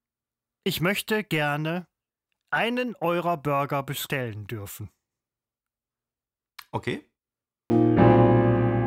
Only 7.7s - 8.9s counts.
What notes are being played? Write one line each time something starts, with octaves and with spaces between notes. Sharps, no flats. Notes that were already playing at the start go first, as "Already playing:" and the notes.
Already playing: A#2 F3 A#3 D#4
B1 A#2 G3 C4